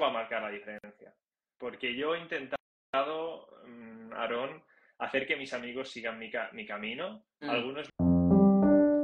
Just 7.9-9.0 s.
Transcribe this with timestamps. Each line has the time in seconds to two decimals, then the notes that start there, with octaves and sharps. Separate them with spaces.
7.99 F2
8.31 G3
8.63 D4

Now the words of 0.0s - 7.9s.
va a marcar la diferencia. Porque yo he intentado, mm, Aarón, hacer que mis amigos sigan mi, mi camino. Mm. Algunos